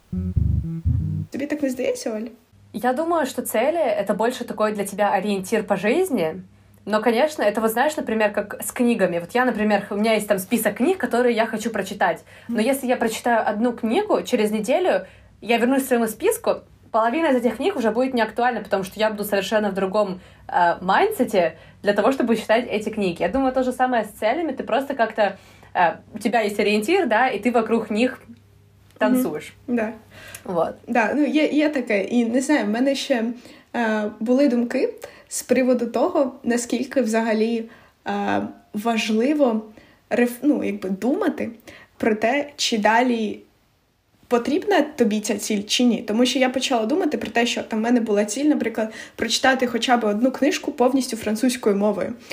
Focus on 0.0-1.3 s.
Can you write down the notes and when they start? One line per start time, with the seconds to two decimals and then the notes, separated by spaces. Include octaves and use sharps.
0.13 F2 F#3
0.36 D2 G2 B2 F3
0.64 E3
0.85 E2 A2 C3 A#3
0.99 G2 D#3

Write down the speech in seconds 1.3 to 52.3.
Тобі так не здається, Оль? Я думаю, что цели— это больше такой для тебя ориентир по жизни, Но, конечно, это вот знаешь, например, как с книгами. Вот я, например, у меня есть там список книг, которые я хочу прочитать. Но если я прочитаю одну книгу, через неделю я вернусь к своему списку, половина из этих книг уже будет не актуальна, потому что я буду совершенно в другом э, майндсете для того, чтобы читать эти книги. Я думаю, то же самое с целями. Ты просто как-то... Э, у тебя есть ориентир, да, и ты вокруг них танцюєш. Mm-hmm. Да. Вот. Да, ну є, є таке. І не знаю, в мене ще е, були думки з приводу того, наскільки взагалі е, важливо реф, ну, якби думати про те, чи далі потрібна тобі ця ціль чи ні. Тому що я почала думати про те, що там в мене була ціль, наприклад, прочитати хоча б одну книжку повністю французькою мовою.